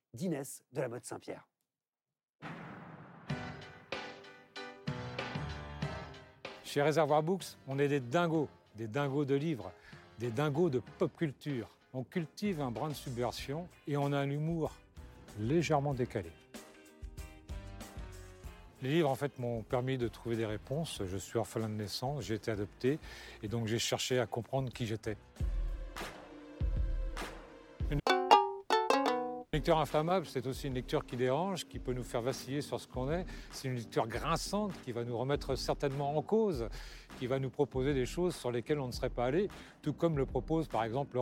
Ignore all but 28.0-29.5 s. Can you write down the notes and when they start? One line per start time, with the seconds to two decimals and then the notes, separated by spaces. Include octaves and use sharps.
28.07 C4 F#4
28.31 G4 G#5 A#5
28.70 F#4 A4
28.90 C#4 C5
29.06 D#3 B3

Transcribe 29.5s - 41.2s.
lecture inflammable, c'est aussi une lecture qui dérange, qui peut nous faire vaciller sur ce qu'on est. C'est une lecture grinçante qui va nous remettre certainement en cause, qui va nous proposer des choses sur lesquelles on ne serait pas allé, tout comme le propose par exemple le